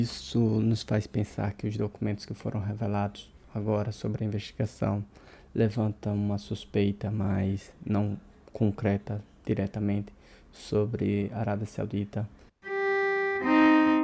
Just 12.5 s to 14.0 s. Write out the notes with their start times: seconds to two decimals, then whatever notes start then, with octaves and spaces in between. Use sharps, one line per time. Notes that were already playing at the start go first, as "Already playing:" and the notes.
12.68 G4
13.42 C4 D#4